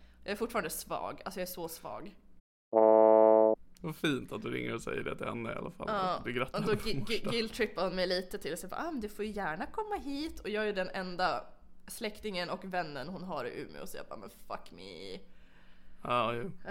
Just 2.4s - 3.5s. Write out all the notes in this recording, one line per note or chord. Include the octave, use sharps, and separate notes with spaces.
A2